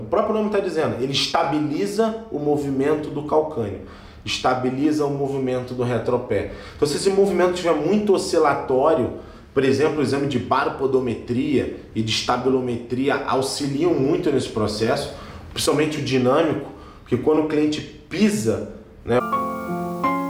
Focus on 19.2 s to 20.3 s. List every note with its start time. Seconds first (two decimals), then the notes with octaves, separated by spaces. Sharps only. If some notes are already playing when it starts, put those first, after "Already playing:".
Already playing: F3 A3 D6 F6
19.32 C4 C#6
19.68 F3
20.04 C#4 C6